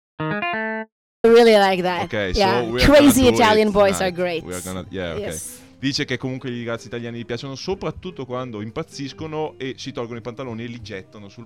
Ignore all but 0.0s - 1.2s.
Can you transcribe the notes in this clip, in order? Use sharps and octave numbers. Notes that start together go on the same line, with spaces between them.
D#3
G#3
F4
A3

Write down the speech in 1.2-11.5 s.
really like that. Ok, yeah, so we're crazy Italian it boys are great. We're gonna- yeah, ok. Yes. Dice che comunque gli ragazzi italiani gli piacciono soprattutto quando impazziscono e si tolgono i pantaloni e li gettano sul